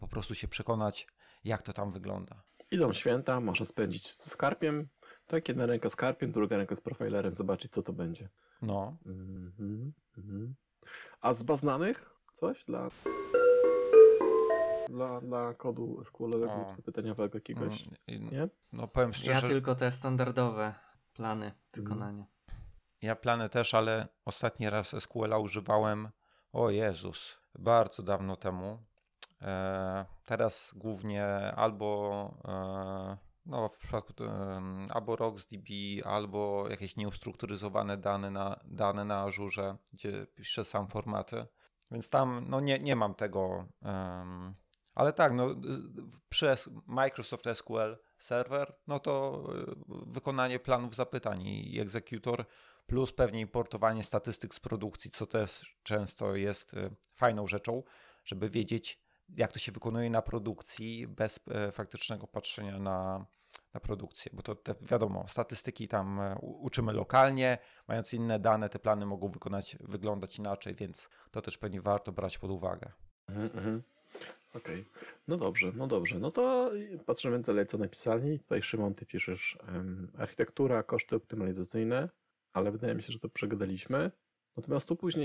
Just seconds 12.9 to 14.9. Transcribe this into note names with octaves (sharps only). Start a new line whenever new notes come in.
G4
B4
G4
A4
F#4
E5